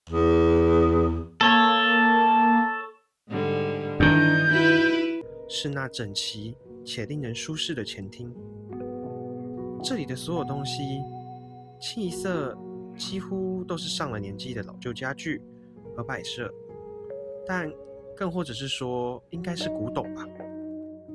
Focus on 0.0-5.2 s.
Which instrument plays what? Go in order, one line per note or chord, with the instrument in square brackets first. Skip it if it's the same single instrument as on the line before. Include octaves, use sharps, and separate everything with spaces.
[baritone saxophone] E2
[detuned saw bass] A#3 [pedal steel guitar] A4 C#5
[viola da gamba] G#2 D3 G3
[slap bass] G2 D#3 [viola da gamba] E3 D#4 [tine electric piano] D4 [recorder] G6
[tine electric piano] D#4 F#4 [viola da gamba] E4 B4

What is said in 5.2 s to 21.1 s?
是那整齐且令人舒适的前厅。这里的所有东西。清一色几乎都是上了年纪的老旧家具和摆设，但更或者是说，应该是古董吧。